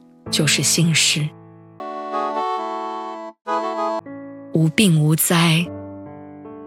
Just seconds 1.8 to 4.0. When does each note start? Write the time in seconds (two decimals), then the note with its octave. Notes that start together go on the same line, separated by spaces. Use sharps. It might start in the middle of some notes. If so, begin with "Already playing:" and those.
Already playing: A3 D4 F#4
2.13 G#4
2.35 F#4 A4
2.57 A3 E4
3.47 A3 E4 G#4 B4
3.62 F#4 A4
3.77 G#4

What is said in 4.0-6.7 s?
无病无灾。”